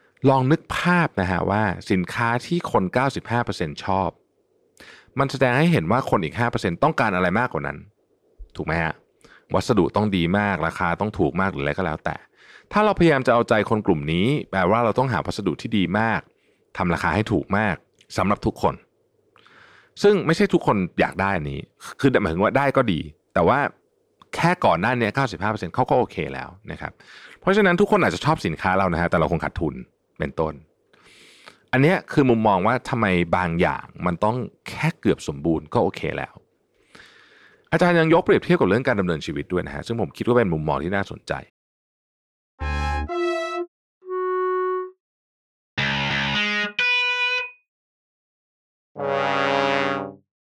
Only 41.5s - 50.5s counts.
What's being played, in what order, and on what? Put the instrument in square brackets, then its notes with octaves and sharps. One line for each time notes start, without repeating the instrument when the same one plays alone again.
[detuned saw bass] D2 [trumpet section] C4 A4 G#5
[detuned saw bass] F4 [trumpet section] E5
[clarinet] F#4
[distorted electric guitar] C#2
C#2
G#3
B4
[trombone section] G2 C#3